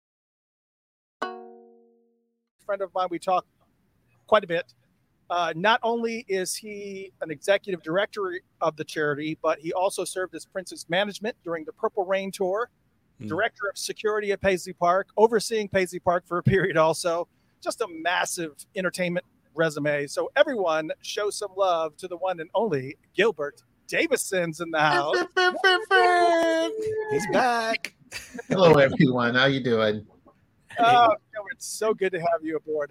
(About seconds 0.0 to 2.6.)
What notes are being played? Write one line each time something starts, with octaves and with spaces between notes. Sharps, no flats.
A#3 F#4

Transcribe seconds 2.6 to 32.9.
friend of mine. We talk quite a bit. Uh, not only is he an executive director of the charity, but he also served as Prince's management during the Purple Rain tour, mm. director of security at Paisley Park, overseeing Paisley Park for a period also. Just a massive entertainment resume. So everyone show some love to the one and only Gilbert Davison's in the house. He's back. Hello, everyone. How you doing? Oh, it's so good to have you aboard.